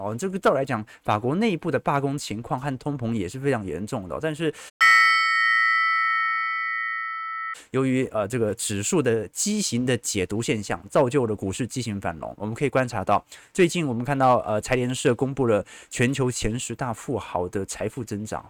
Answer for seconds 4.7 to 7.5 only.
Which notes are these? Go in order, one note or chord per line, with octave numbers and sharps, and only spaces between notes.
E6 A#6 B6 C#7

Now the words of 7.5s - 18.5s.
由于呃这个指数的畸形的解读现象，造就了股市畸形繁荣。我们可以观察到，最近我们看到呃财联社公布了全球前十大富豪的财富增长。